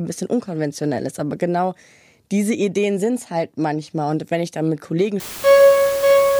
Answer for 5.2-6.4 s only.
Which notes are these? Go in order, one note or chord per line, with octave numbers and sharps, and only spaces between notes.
C#5
C#5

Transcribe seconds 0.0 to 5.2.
ein bisschen unkonventionell ist. Aber genau diese Ideen sind's halt manchmal. Und wenn ich dann mit Kollegen